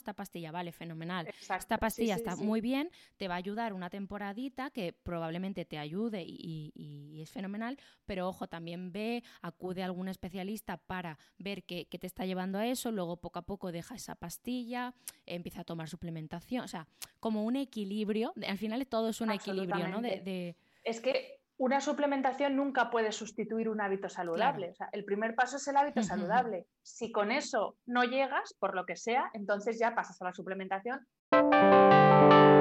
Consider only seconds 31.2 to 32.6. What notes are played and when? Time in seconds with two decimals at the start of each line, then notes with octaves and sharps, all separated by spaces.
31.32 D4 C5 E5
31.52 D5 G5
31.62 G3
31.72 G4 C5
31.91 D3 G4
32.11 A4
32.21 D3
32.31 A4 D5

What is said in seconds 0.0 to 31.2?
Esta pastilla, vale, fenomenal. Esta pastilla está muy bien, te va a ayudar una temporadita que probablemente te ayude y, es fenomenal, pero ojo, también ve, acude a algún especialista para ver qué, te está llevando a eso, luego poco a poco deja esa pastilla, empieza a tomar suplementación, o sea, como un equilibrio, al final todo es un equilibrio, ¿no? de... Es que una suplementación nunca puede sustituir un hábito saludable. el primer paso es el hábito saludable. Si con eso no llegas, por lo que sea, entonces ya pasas a la suplementación,